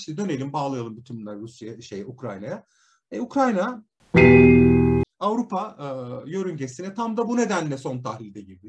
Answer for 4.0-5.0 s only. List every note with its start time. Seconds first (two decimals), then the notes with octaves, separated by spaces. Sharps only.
4.14 E2 B2 G4 B6 C7 D#7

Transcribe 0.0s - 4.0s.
İşte dönelim bağlayalım bütün bunları Rusya şey Ukrayna'ya. E, Ukrayna